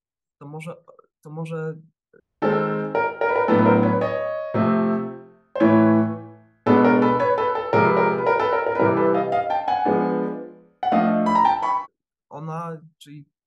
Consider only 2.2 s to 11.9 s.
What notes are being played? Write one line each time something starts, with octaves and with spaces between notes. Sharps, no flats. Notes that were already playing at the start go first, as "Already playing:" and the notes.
D#3 G#3 C4 A4
A#4
A#4
B4
A#4
A2 F#3 B3 D4 A4 B4
B4
A#4 C5
B4 C#5
C#5 D#5
C3 F3 A3 C4
C5
A2 E3 A3 B4 C#5
B2 G#3 B3 D4 A4 B4
A#4
A4 B4
B4 C#5
A4 B4
A4
C3 F3 G#3 A#4
B4
A#4
B4
A#4
A4 B4
A#4
A#4
B4
C3 E3 G3 A#4
A4 B4
D#5 F5
D#5 F5
G5 A5
F#5 G#5
F3 G#3 B3 D4
F#5
F3 A3 D4 D#5 F5
B5
A#5
G5 A5
B5 C#6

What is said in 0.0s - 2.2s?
to może, to może